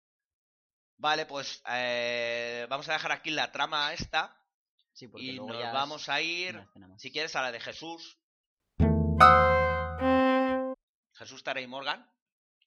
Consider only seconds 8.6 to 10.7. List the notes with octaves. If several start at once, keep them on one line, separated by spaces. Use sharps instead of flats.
E2 D#3 A3
C5 F#5 D#6 E6
C4